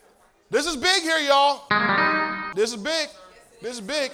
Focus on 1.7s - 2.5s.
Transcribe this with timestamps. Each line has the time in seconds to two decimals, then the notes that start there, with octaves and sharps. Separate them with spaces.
1.71 G#3
1.80 A#3
1.89 G3
1.98 D#4